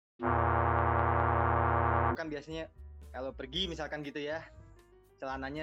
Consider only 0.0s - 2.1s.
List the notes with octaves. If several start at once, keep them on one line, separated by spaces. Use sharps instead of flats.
E2 A#2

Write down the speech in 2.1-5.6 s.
kan biasanya kalau pergi misalkan gitu ya celananya